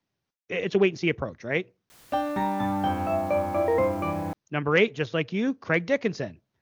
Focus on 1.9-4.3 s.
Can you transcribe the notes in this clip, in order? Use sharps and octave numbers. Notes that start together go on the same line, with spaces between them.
D4 G5
G3 A#5
G2 A5
F2 G5
F2 E5
F2 D5
E4 D5
A#4
G2 C5
E3 D5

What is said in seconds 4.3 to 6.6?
Number eight, just like you, Craig Dickenson